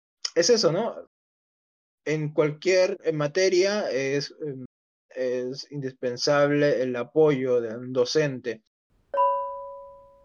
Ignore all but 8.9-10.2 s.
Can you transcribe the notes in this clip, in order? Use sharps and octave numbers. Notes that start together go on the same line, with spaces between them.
C#5 B5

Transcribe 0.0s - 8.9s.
es eso, ¿no? En cualquier materia es, em, es indispensable el apoyo de un docente,